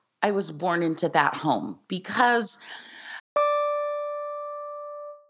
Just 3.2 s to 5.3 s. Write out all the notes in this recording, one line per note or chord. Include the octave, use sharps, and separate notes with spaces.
D5 D6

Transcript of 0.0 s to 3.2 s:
I was born into that home because